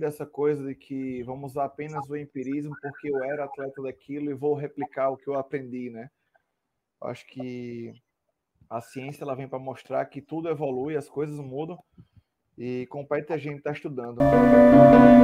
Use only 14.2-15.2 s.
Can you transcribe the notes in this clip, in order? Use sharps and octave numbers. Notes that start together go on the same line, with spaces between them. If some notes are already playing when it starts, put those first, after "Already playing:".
Already playing: C#3 D5
B3
B3
C#3
B3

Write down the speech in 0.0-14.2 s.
dessa coisa de que vamos usar apenas o empirismo porque eu era atleta daquilo e vou replicar o que eu aprendi, né? Acho que a ciência ela vem para mostrar que tudo evolui, as coisas mudam e compete a gente estar tá estudando,